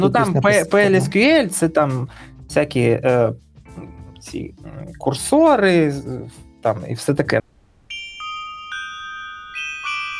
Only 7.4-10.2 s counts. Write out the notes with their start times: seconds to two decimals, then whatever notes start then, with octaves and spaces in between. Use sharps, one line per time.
7.90 D7 F7 G7
8.20 D#6
8.72 F#6 G6
9.54 B6 D#7 E7 G7
9.84 C#6 D6 F#6 D7 F#7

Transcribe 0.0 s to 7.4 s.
Ні, ну там PLSQL, це там всякі е, ці курсори, там і все таке.